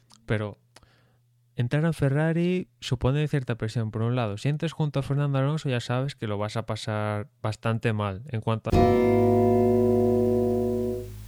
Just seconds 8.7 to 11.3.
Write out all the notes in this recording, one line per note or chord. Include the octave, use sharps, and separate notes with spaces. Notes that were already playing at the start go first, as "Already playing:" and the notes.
G#1 G#2 B2 A#3 E4 F4